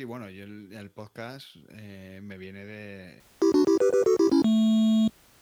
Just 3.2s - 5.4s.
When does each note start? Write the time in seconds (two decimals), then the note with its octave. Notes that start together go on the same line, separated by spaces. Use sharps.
3.42 E4 G4
3.54 D4 F#4
3.67 E4 G4
3.80 G4 B4
3.93 G4 B4
4.06 F#4 A4
4.19 E4 G4
4.32 C#4 E4
4.44 A3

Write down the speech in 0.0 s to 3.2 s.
Bueno, y el, podcast eh, me viene de.